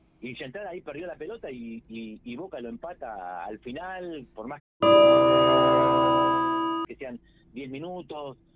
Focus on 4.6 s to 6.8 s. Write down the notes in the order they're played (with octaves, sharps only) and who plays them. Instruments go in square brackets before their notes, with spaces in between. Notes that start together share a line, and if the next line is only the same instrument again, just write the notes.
[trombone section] D2 C3 [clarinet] E4 [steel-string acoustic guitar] D5 [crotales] D#6